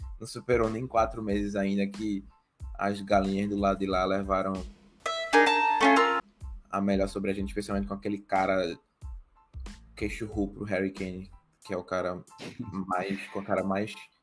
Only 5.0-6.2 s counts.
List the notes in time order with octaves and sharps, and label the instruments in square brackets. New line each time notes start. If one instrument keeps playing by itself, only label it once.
[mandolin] E5
D4 D#4 G#4 A#4
A5 A#5
A3 C#4 F4
F4 A#4 E6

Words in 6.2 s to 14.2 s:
a melhor sobre a gente, especialmente com aquele cara queixo ru pro Harry Kane, que é o cara mais, o cara mais